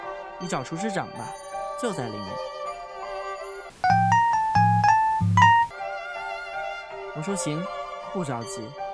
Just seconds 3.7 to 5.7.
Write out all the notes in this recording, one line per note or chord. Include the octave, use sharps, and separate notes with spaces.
F#5
A2 F3 G5
A#5
A5
A2 F3 G#5
G#5
A5
G#2 F3
B5
A#5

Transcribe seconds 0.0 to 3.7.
你找厨师长吧，就在里面。